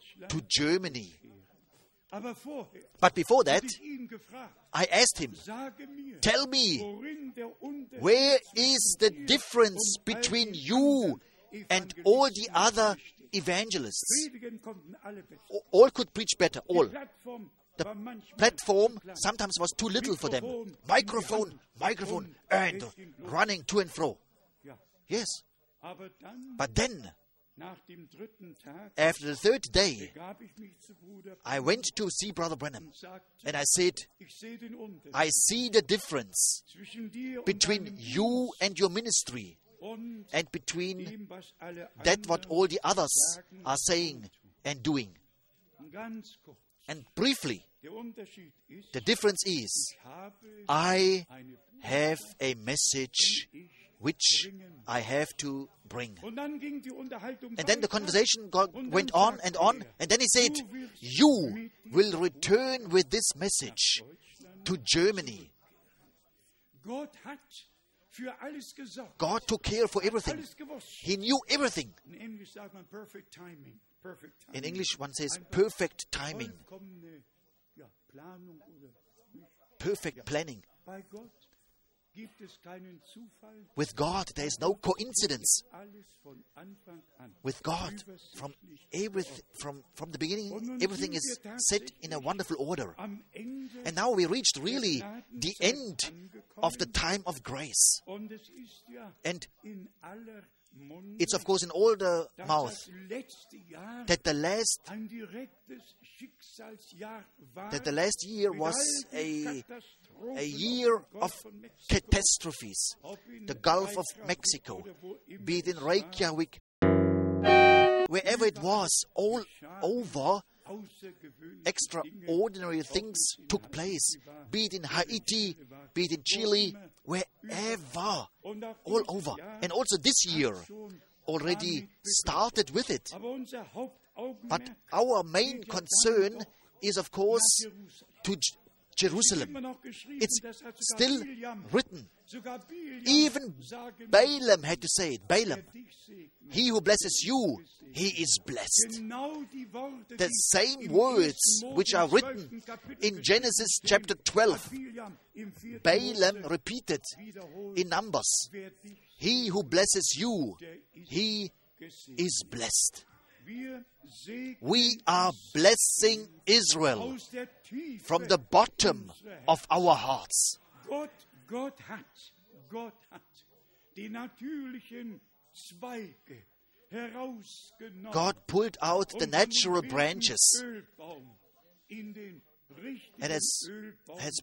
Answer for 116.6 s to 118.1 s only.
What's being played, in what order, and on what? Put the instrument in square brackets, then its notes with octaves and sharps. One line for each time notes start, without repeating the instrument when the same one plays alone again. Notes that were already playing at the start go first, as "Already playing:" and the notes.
[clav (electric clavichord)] F#2 E3
[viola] F#4 [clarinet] D#5 [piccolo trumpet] G5